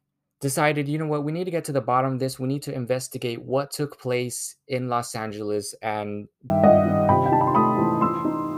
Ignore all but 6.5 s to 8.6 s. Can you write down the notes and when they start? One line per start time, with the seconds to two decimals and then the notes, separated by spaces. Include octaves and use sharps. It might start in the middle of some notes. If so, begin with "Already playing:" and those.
Already playing: G2 D#3 E5 G5
6.63 G2 D#5 F#5
6.86 D#3
7.09 C3 G5 B5
7.26 G5
7.32 D#4 A5
7.41 B5
7.47 C6
7.55 A3 B5 D#6
7.78 E3
8.01 E3 C6 E6
8.25 D#4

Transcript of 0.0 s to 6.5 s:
decided, you know what, we need to get to the bottom of this. We need to investigate what took place in Los Angeles and